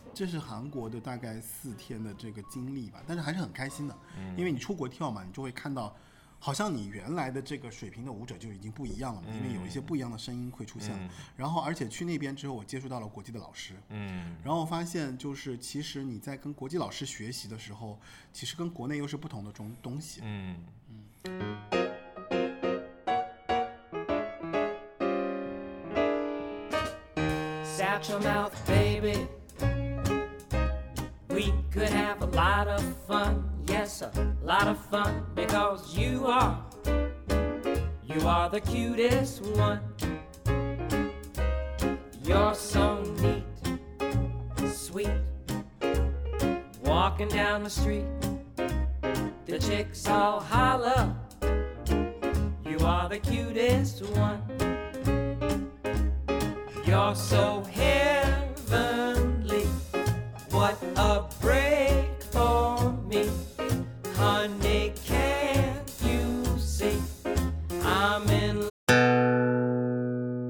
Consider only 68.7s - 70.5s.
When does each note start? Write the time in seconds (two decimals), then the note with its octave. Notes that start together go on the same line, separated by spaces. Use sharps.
68.89 B2 A4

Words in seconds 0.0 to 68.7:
这是韩国的大概四天的这个经历吧，但是还是很开心的，嗯。因为你出国跳嘛，你就会看到，好像你原来的这个水平的舞者就已经不一样了嘛，因为有一些不一样的声音会出现。嗯然后而且去那边之后，我接触到了国际的老师，嗯然后发现就是其实你在跟国际老师学习的时候，其实跟国内又是不同的种东西。嗯 Satchel mouth, baby. We could have a lot of fun, yes, a lot of fun, because you are, you are the cutest one. You're so neat, sweet. Walking down the street, the chicks all holler. You are the cutest one. You're so heavenly.